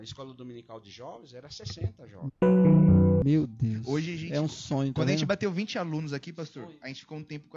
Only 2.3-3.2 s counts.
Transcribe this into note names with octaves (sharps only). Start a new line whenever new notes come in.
F#3 B4
D#3
F#2